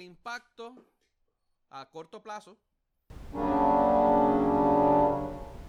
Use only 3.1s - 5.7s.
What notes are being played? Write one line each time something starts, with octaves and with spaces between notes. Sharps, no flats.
C#3 F#3 G3 A#3 C#4 D4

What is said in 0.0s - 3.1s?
impacto a corto plazo